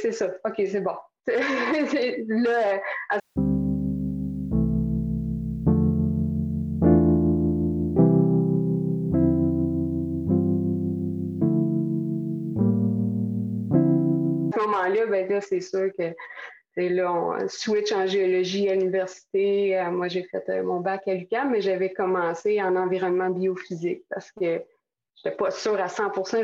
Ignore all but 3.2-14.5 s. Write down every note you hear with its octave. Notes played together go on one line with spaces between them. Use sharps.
D2 D3 G3 C4
C2 C3 E3 A3
E2 D3 F3 A3
E2 E3 A3 D4 F4
C3 E3 G3 C4 G4
E2 D3 F3 C4 E4
G2 E3 G3 C4 F4
D3 F3 A3 E4
A2 G3 A#3
D3 F3 C4 E4